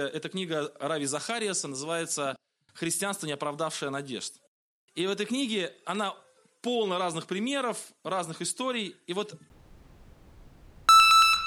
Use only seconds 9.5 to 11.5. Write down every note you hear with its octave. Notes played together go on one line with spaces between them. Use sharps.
E6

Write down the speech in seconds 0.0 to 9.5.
Эта книга Рави Захариаса, называется «Христианство, не оправдавшее надежд». И в этой книге она полна разных примеров, разных историй. И вот